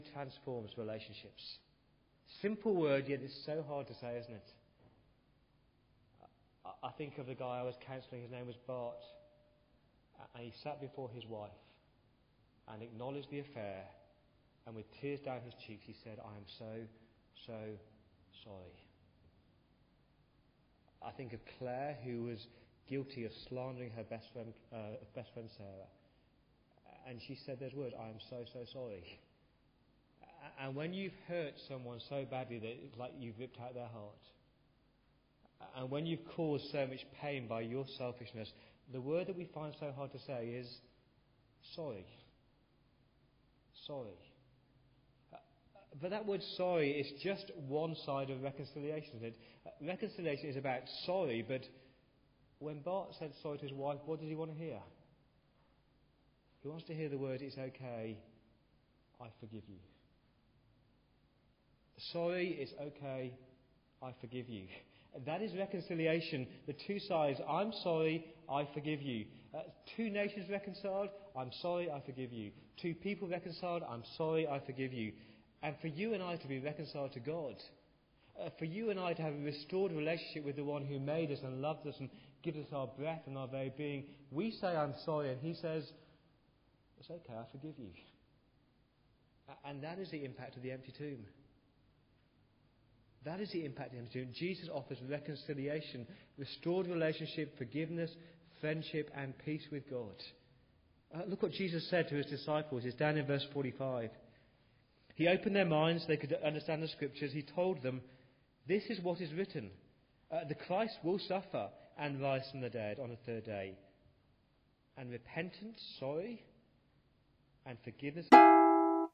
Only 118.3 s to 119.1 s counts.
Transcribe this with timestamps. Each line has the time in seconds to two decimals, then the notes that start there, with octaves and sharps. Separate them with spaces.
118.32 E4 G4 F5 G#5